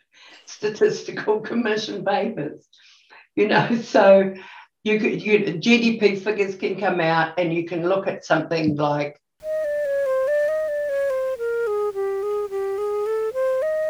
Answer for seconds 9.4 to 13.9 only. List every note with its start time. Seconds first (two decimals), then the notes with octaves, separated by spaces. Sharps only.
9.43 D#5
9.64 D5
9.85 C#5
10.06 C5
10.28 D5
10.48 D#5
10.68 D5
10.89 C#5
11.10 C5
11.38 A#4
11.67 G#4
11.94 G4
12.23 G#4
12.50 G4
12.78 G#4
13.06 A4
13.33 C5
13.62 D#5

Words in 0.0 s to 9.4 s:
Statistical Commission papers. You know, so you could you, GDP figures can come out and you can look at something like